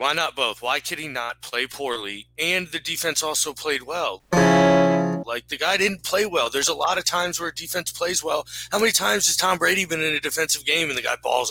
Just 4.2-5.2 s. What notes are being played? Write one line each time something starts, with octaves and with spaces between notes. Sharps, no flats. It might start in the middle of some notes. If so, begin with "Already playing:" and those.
C#3 F3 C#4 E4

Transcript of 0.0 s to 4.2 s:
Why not both? Why could he not play poorly and the defense also played well?